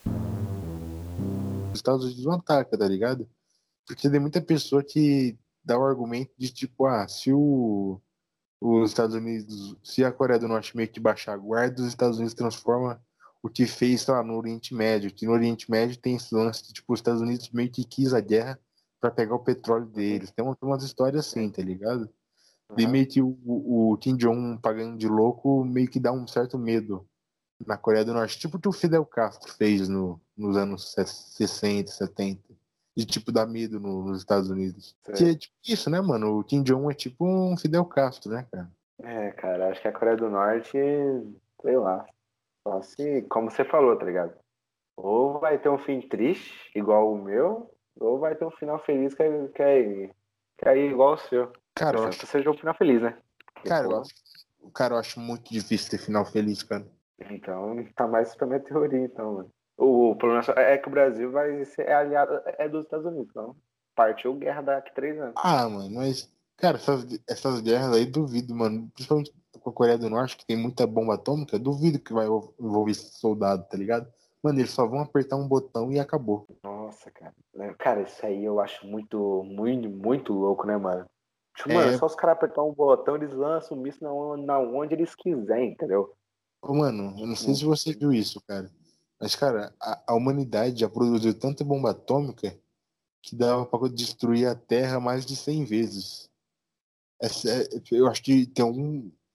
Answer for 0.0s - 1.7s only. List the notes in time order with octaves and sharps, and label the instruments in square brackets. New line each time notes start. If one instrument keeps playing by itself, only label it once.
[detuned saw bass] F2 [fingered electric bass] A2 F3 A3 D4
[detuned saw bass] G2
E2
E2
F2
[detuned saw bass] G2 [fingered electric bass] C3 G3 D4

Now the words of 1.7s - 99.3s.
Estados Unidos não atacam, tá ligado? Porque tem muita pessoa que dá o argumento de tipo, ah, se o, os Estados Unidos, se a Coreia do Norte meio que baixar a guarda, os Estados Unidos transforma o que fez lá no Oriente Médio, que no Oriente Médio tem esse lance de, tipo, os Estados Unidos meio que quis a guerra para pegar o petróleo deles. Tem, uma, tem umas histórias assim, tá ligado? E meio que o, o Kim Jong pagando de louco meio que dá um certo medo na Coreia do Norte. Tipo o que o Fidel Castro fez no, nos anos 60, 70. De tipo dar medo no, nos Estados Unidos. Que é tipo isso, né, mano? O Kim Jong é tipo um Fidel Castro, né, cara? É, cara, acho que a Coreia do Norte, sei lá. Só se, como você falou, tá ligado? Ou vai ter um fim triste, igual o meu, ou vai ter um final feliz que é, que é, que é igual o seu. Cara, eu acho... seja um final feliz, né? Cara, eu acho... cara, eu acho muito difícil ter final feliz, cara. Então, tá mais pra minha teoria, então, mano. O, problema é que o Brasil vai ser aliado é dos Estados Unidos, então. Partiu guerra daqui três anos. Ah, mano, mas, cara, essas, essas guerras aí duvido, mano. Principalmente com a Coreia do Norte, que tem muita bomba atômica, duvido que vai envolver soldado, tá ligado? Mano, eles só vão apertar um botão e acabou. Nossa, cara. Cara, isso aí eu acho muito, muito, muito louco, né, mano? Tipo, mano, é só os caras apertar um botão, eles lançam o míssil na, na onde eles quiserem, entendeu? Ô, mano, eu não sei se você viu isso, cara. Mas, cara, a, a humanidade já produziu tanta bomba atômica que dava pra destruir a Terra mais de 100 vezes. É, é, eu acho que tem um.